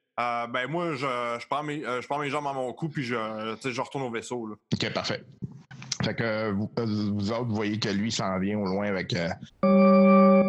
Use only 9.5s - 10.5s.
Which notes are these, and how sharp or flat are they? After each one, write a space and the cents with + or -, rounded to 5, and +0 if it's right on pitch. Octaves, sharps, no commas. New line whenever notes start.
G3 +0 C#5 +0 D6 +0